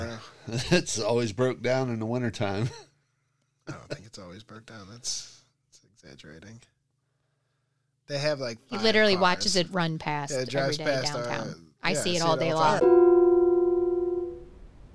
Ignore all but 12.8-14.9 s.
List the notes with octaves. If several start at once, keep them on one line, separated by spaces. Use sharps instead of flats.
F4 F#4 B4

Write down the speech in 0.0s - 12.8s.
know. it's always broke down in the wintertime. I don't think it's always broke down. That's, that's exaggerating. They have like He five literally cars. watches it run past Yeah, it drives day past our- downtown. I yeah, see I it see all it day all the long.